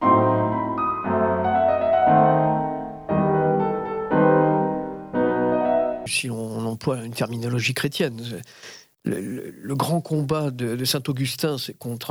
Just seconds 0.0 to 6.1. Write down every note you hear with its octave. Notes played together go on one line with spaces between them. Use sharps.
A2 F#3 C4 D#4 C6
B5
D#6
F#2 F#3 A3 C4
F#5
E5
D#5
E5
F#5
D#3 A3 C4 D#4
E2 D#3 G3 D#5
B4
A4
A4
D#3 G3 C4 D#4 B4
B2 F#3 B3 D#4 B4
B4
D#5
F#5
E5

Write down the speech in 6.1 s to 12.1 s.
si on, emploie une terminologie chrétienne. Le, grand combat de, saint Augustin, c'est contre